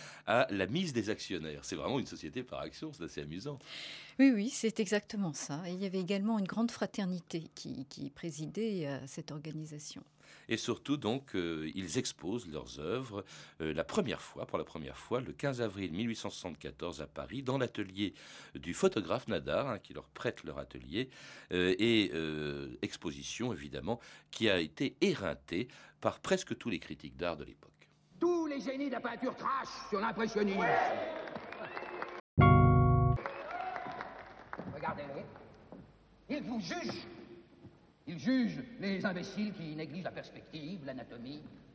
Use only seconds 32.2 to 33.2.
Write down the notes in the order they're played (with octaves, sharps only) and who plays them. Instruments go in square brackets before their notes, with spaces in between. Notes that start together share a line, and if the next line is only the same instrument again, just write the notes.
[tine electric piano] G1 C2 B2 F5 C#6